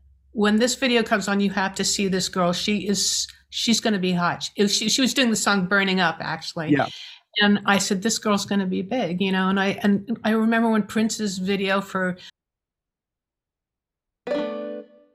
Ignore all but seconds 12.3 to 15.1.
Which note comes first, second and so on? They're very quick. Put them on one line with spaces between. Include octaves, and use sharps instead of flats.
B3 D5 D4 A3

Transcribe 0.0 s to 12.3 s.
when this video comes on, you have to see this girl. She is she's going to be hot." She, she, was doing the song "Burning Up," actually. Yeah. And I said, "This girl's going to be big," you know. And I and I remember when Prince's video for